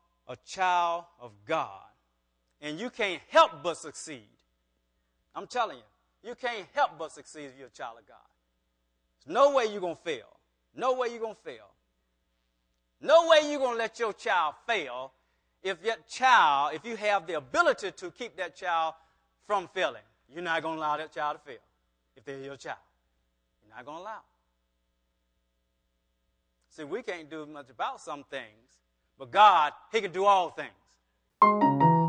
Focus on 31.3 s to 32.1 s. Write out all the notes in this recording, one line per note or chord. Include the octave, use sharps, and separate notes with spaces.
G#3 C6
C#3 A#5
E3 A#5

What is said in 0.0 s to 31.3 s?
a child of God. And you can't help but succeed. I'm telling you, you can't help but succeed if you're a child of God There's no way you're going to fail. No way you're going to fail. No way you're going to let your child fail if that child, if you have the ability to keep that child from failing. You're not going to allow that child to fail if they're your child. You're not going to allow. See, we can't do much about some things, but God, He can do all things.